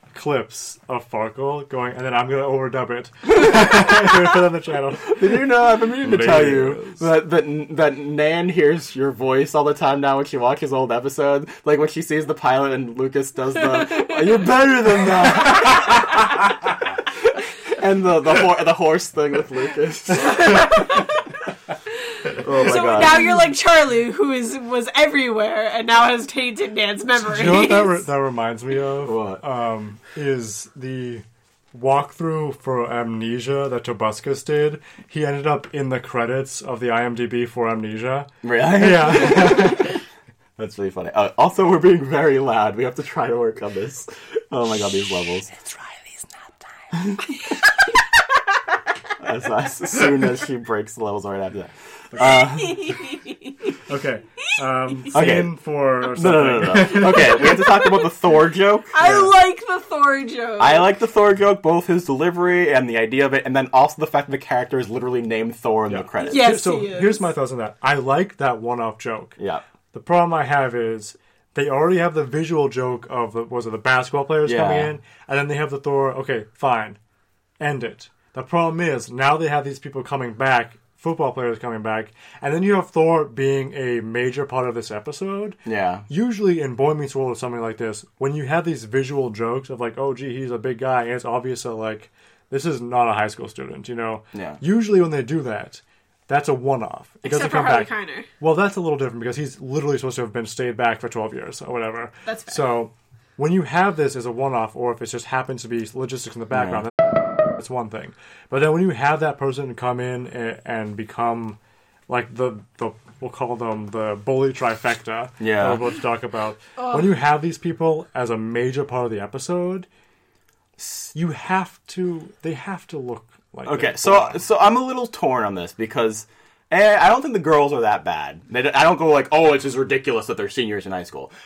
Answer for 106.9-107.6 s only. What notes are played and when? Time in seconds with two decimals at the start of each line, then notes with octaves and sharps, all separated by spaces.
106.99 E5
107.16 E5
107.39 D#5